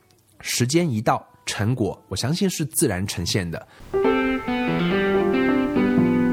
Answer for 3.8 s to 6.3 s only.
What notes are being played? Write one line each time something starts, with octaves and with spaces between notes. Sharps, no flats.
G4
C4 A4
B3
E3
F3
G3 G4
G4
F4
C4
D4
G3 B3
F3